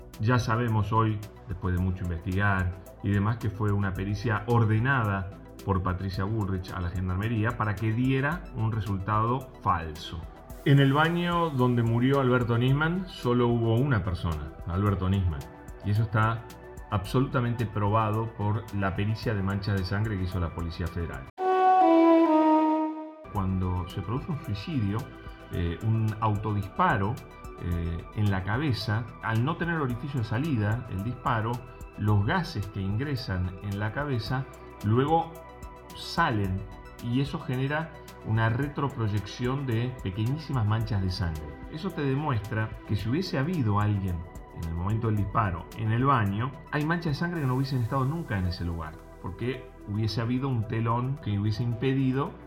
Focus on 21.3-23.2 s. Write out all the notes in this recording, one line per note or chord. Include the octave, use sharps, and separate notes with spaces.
F#4
E4
D#4